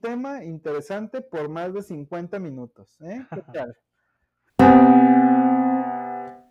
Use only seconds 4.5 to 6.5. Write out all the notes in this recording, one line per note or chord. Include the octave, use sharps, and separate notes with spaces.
C3 B3 C4 F#5 G#5